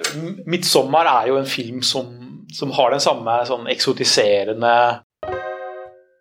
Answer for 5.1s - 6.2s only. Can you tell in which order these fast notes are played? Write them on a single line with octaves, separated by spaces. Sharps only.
D#5 F#4 C5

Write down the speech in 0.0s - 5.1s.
Midtsommer er jo en film som, som har den samme sånn eksotiserende